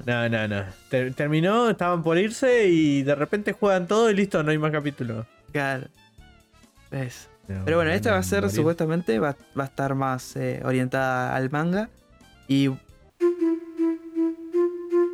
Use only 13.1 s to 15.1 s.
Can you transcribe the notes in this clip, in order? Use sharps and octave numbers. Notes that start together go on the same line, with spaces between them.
F4
E4
E4
E4
F4
F4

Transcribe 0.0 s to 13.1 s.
No, no, no. Ter- terminó, estaban por irse y de repente juegan todo y listo, no hay más capítulos. claro. Es. No, Pero bueno, esta va a ser, morir. supuestamente, va, va a estar más eh, orientada al manga. Y,